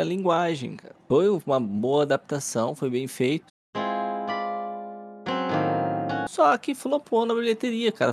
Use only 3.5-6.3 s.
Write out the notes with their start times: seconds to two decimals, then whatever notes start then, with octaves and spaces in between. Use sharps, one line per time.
3.75 G#3 C4 E4 F4
4.27 F4 D5 B5
5.26 F#3 C4 C#4
5.49 A2 D#3 A#3
6.09 C#4 F#4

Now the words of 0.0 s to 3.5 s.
É a linguagem, cara. Foi uma boa adaptação, foi bem feito.